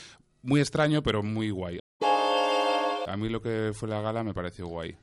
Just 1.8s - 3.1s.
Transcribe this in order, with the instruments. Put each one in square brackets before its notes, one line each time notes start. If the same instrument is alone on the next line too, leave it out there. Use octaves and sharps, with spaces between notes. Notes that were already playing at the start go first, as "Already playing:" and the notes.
[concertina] D4 D#4 C#5 [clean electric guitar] G#4 [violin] C5 F5